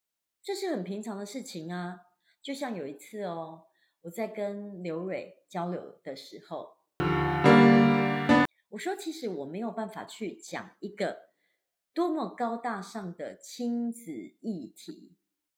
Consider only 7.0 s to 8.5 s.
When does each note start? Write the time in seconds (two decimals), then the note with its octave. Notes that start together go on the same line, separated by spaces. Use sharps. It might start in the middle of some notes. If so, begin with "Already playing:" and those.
Already playing: D#2 D3 F3
7.44 D3 G3 A#3 D4
8.29 B3 D4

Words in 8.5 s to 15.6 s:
我说其实我没有办法去讲一个多么高大上的亲子议题，